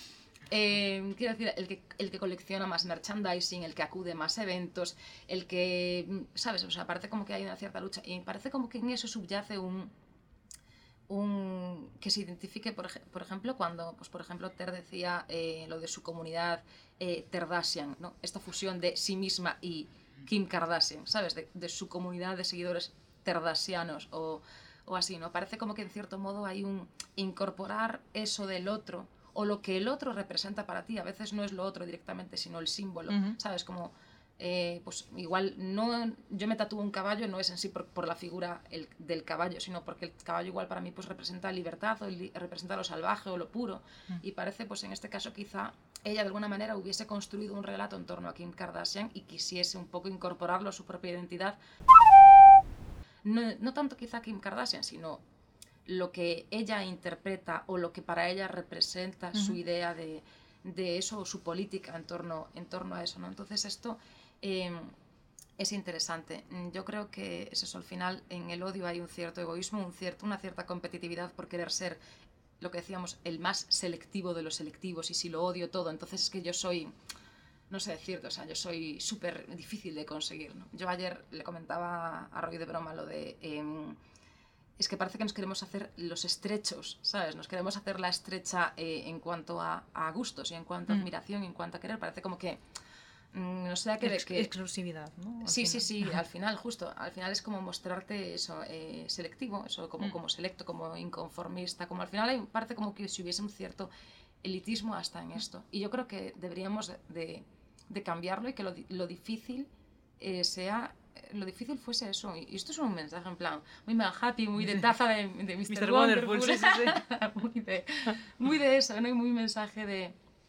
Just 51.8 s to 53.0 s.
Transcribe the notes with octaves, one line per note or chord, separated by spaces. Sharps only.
C6
E6
A#5
A5
G5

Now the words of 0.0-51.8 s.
eh, quiero decir, el que, el que colecciona más merchandising, el que acude más eventos, el que, ¿sabes? O sea, parece como que hay una cierta lucha y parece como que en eso subyace un, un que se identifique, por, por, ejemplo, cuando, pues, por ejemplo, Ter decía eh, lo de su comunidad eh, Terdasian, ¿no? Esta fusión de sí misma y Kim Kardashian, ¿sabes? De, de su comunidad de seguidores terdasianos o, o, así, ¿no? Parece como que en cierto modo hay un incorporar eso del otro o lo que el otro representa para ti. A veces no es lo otro directamente, sino el símbolo, uh -huh. ¿sabes? Como, eh, pues igual, no, yo me tatúo un caballo no es en sí por, por la figura el, del caballo, sino porque el caballo igual para mí pues representa libertad o li, representa lo salvaje o lo puro. -huh. Y parece, pues en este caso quizá ella de alguna manera hubiese construido un relato en torno a Kim Kardashian y quisiese un poco incorporarlo a su propia identidad,